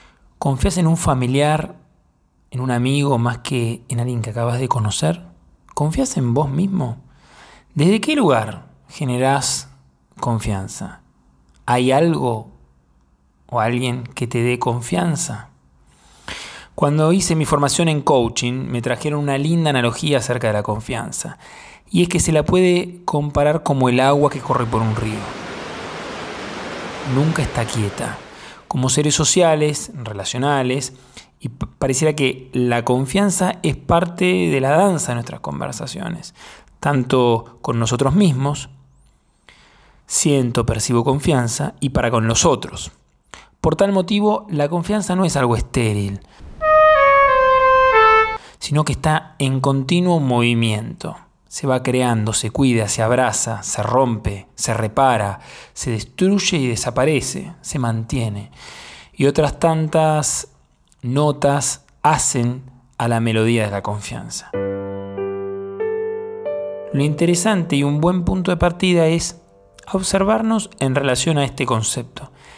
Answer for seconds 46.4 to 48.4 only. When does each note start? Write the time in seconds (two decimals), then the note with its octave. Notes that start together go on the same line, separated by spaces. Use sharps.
46.62 D#5
46.95 C#5
47.28 C5
47.60 C5
47.93 A4